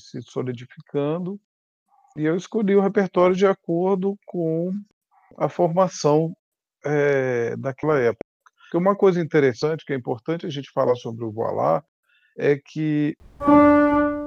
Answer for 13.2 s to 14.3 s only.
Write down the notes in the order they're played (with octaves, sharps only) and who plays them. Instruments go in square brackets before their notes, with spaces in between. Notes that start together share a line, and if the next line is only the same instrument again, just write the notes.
[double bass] D4